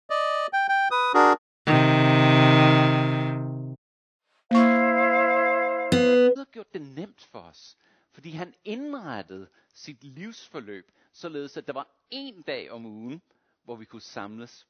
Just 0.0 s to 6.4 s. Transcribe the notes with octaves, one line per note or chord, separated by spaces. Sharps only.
D5 D#5
G5
G5
B4 D#6
D4 F#4 G#4 A#4
C3 D#3
A#3 E4 C5 F5 C#6
B3